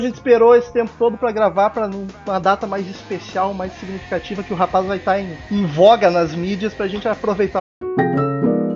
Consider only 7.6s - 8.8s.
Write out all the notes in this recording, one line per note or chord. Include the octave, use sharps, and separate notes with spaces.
F#4
C3 F3 G#4 G5 A#6
C#3 A4 E6
F3 G#3 B3 D#4 A#4 D5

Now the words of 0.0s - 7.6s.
a gente esperou esse tempo todo pra gravar para uma data mais especial, mais significativa, que o rapaz vai estar em, em voga nas mídias pra gente aproveitar